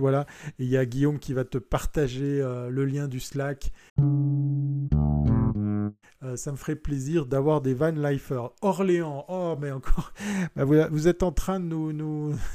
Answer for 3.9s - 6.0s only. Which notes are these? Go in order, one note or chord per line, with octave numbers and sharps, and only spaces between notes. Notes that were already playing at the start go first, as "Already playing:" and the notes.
C#3 D4
D2
F1 A2 C3
G#2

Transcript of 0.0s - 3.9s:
Voilà. Il y a Guillaume qui va te partager le lien du Slack